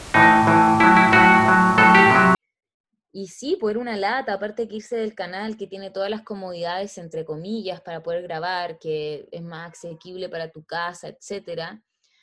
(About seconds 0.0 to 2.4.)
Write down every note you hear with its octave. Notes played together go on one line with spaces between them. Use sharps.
A2 E3 D#4
A2 E3
A2 F#3 E4
E4
A2 F#3 F#4
A2 F#3
A2 F#3 A4
G4
C3 F#3